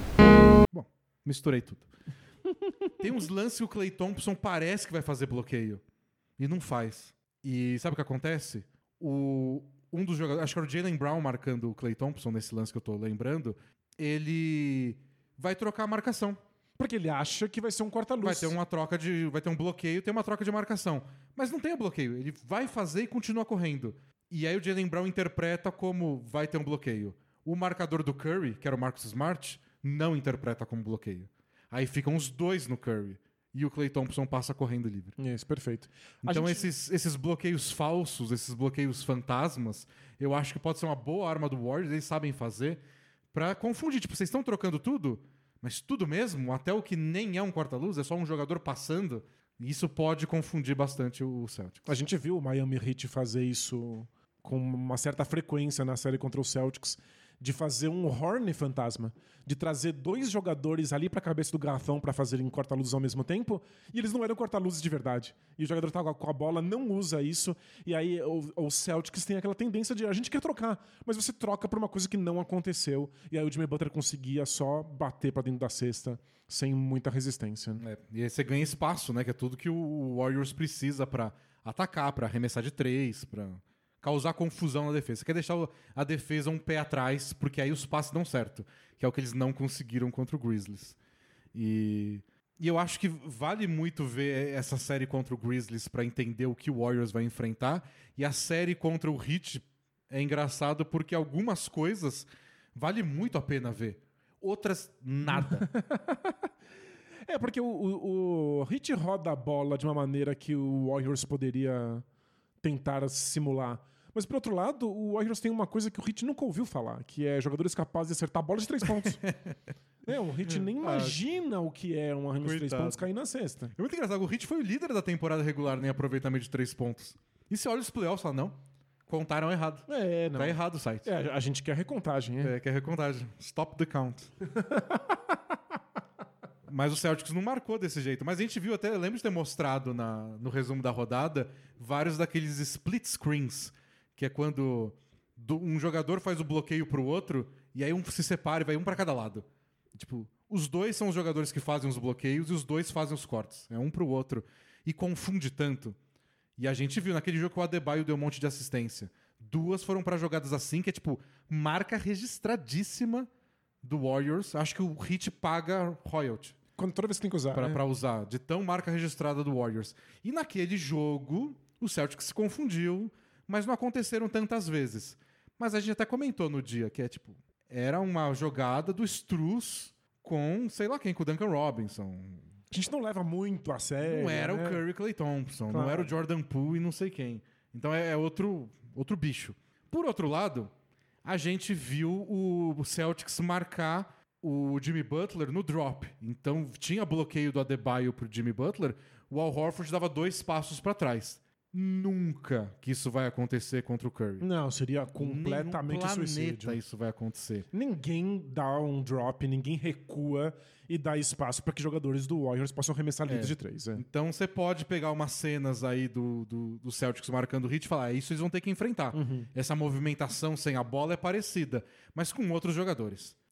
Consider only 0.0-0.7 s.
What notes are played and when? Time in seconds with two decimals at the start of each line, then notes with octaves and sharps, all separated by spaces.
0.18 C#2 C#3 F3 G#3 A#3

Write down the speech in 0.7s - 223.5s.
Bom, misturei tudo. tem uns lances que o Clay Thompson parece que vai fazer bloqueio. E não faz. E sabe o que acontece? O, um dos jogadores, acho que era o Jalen Brown marcando o Clay Thompson nesse lance que eu tô lembrando, ele vai trocar a marcação. Porque ele acha que vai ser um corta-luz. Vai ter uma troca de. Vai ter um bloqueio, tem uma troca de marcação. Mas não tem o bloqueio. Ele vai fazer e continua correndo. E aí o Jalen Brown interpreta como vai ter um bloqueio. O marcador do Curry, que era o Marcus Smart, não interpreta como bloqueio. Aí ficam os dois no Curry e o Clay Thompson passa correndo livre. Isso, perfeito. Então, gente... esses, esses bloqueios falsos, esses bloqueios fantasmas, eu acho que pode ser uma boa arma do Warriors, eles sabem fazer, para confundir. Tipo, vocês estão trocando tudo, mas tudo mesmo, até o que nem é um corta-luz, é só um jogador passando. Isso pode confundir bastante o Celtics. A gente viu o Miami Heat fazer isso com uma certa frequência na série contra o Celtics de fazer um Horn fantasma, de trazer dois jogadores ali para a cabeça do garrafão para fazerem corta-luzes ao mesmo tempo, e eles não eram corta-luzes de verdade. E o jogador tava com a bola, não usa isso, e aí o, o Celtics tem aquela tendência de a gente quer trocar, mas você troca por uma coisa que não aconteceu, e aí o Jimmy Butler conseguia só bater para dentro da cesta sem muita resistência. É, e aí você ganha espaço, né, que é tudo que o Warriors precisa para atacar, para arremessar de três, para causar confusão na defesa. Você quer deixar a defesa um pé atrás, porque aí os passes dão certo, que é o que eles não conseguiram contra o Grizzlies. E, e eu acho que vale muito ver essa série contra o Grizzlies para entender o que o Warriors vai enfrentar. E a série contra o Heat é engraçado porque algumas coisas vale muito a pena ver. Outras, nada. é, porque o, o, o Heat roda a bola de uma maneira que o Warriors poderia tentar simular. Mas, por outro lado, o Warriors tem uma coisa que o Hit nunca ouviu falar, que é jogadores capazes de acertar bola de três pontos. é, o Hit nem imagina o que é um arremesso de três pontos cair na cesta. É muito engraçado. O Heat foi o líder da temporada regular em aproveitamento de três pontos. E se olha os playoffs, fala, não, contaram errado. É, não. Tá errado o site. É, a gente quer recontagem, é. É, que é recontagem. Stop the count. Mas o Celtics não marcou desse jeito. Mas a gente viu até, lembro de ter mostrado na, no resumo da rodada, vários daqueles split screens, que é quando do- um jogador faz o bloqueio pro outro e aí um se separa e vai um pra cada lado. Tipo, os dois são os jogadores que fazem os bloqueios e os dois fazem os cortes. É um pro outro. E confunde tanto. E a gente viu naquele jogo que o Adebayo deu um monte de assistência. Duas foram pra jogadas assim, que é tipo, marca registradíssima do Warriors. Acho que o Hit paga royalty Quando, toda vez que tem que usar. pra é. pra usar, de tão marca registrada do Warriors. E naquele jogo, o Celtics se confundiu, mas não aconteceram tantas vezes. Mas a gente até comentou no dia que é tipo, era uma jogada do Struz com, sei lá quem, com o Duncan Robinson. A gente não leva muito a sério. Não era né? o Curry Clay Thompson, Claro. não era o Jordan Poole e não sei quem. Então é, é outro, outro bicho. Por outro lado, a gente viu o Celtics marcar o Jimmy Butler no drop. Então tinha bloqueio do Adebayo pro Jimmy Butler, o Al Horford dava dois passos para trás. Nunca que isso vai acontecer contra o Curry. Não, seria completamente Nenhum suicídio. isso vai acontecer. Ninguém dá um drop, ninguém recua e dá espaço para que jogadores do Warriors possam arremessar livres de três. É. Então você pode pegar umas cenas aí do, do, do Celtics marcando o hit e falar, "É, isso eles vão ter que enfrentar. Essa movimentação sem a bola é parecida, mas com outros jogadores.